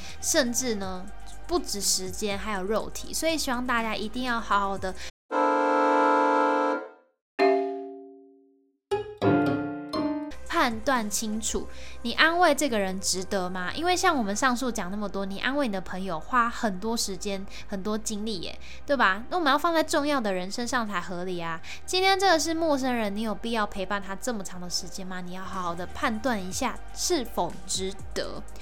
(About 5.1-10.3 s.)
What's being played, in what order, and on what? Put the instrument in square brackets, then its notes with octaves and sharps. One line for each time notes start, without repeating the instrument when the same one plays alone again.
[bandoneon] B3 D4 E4 A4 A#4 C5
[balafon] C#4 G4 E5 F5
[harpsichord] G#4
[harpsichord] G2 [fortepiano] D3 F3 C#4
[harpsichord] C#3
[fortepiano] D4 D#4 [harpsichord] C6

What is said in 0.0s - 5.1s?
甚至呢。不止时间，还有肉体，所以希望大家一定要好好的